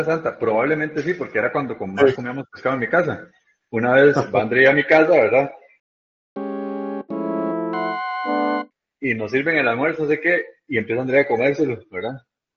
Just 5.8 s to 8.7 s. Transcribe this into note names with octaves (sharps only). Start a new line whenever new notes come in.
G#3 C#4 G4
F3 G#3 A3 C#4 E4
F#5 C6
A3 B3 D4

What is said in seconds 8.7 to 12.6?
Y nos sirven el almuerzo, no sé qué, y empieza Andrea a comérselo, ¿verdad?